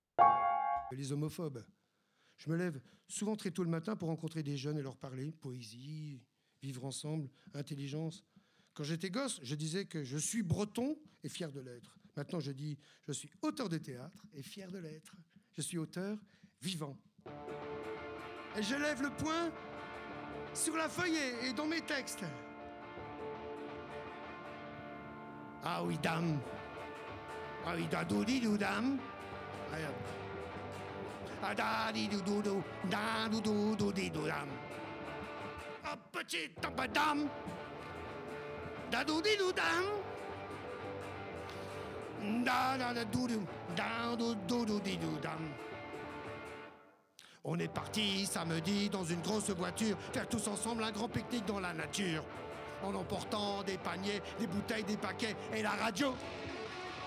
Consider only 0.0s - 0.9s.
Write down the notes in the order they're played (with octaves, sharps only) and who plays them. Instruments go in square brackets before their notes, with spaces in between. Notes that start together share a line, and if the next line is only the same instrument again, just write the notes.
[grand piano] F5 G5 G#5 C#6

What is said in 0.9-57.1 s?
et les homophobes. Je me lève souvent très tôt le matin pour rencontrer des jeunes et leur parler poésie, vivre ensemble, intelligence. Quand j'étais gosse, je disais que je suis breton et fier de l'être. Maintenant, je dis je suis auteur de théâtre et fier de l'être. Je suis auteur vivant. Et je lève le poing sur la feuille et dans mes textes. Ah oui, dame. Ah oui, da dou di dame. Ah da di dou. Ah petite dame. Da dou di. Da da da. On est parti samedi dans une grosse voiture, faire tous ensemble un grand pique-nique dans la nature en emportant des paniers, des bouteilles, des paquets et la radio.